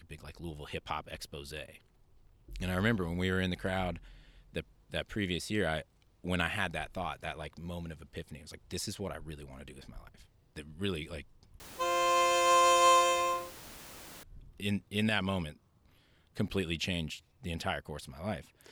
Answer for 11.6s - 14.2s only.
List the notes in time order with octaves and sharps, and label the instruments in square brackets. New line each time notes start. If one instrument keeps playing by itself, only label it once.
[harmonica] F4 C5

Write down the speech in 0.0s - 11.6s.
a big like Louisville hip hop expose. And I remember when we were in the crowd that that previous year, I when I had that thought, that like moment of epiphany, I was like, this is what I really want to do with my life. That really like